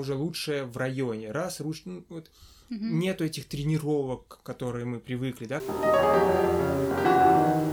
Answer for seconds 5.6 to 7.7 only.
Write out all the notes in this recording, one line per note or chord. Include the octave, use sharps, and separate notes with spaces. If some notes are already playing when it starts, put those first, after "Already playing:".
Already playing: C3
E1
E1 D#5
C#5
E2 G#4
F#3 G4
F2
F2
C#3
C3
F#1
G4
E3 F#4
E2
D#3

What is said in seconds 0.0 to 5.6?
уже лучшая в районе, раз, руч- ну, вот Мгм. нету этих тренировок, которые мы привыкли, да,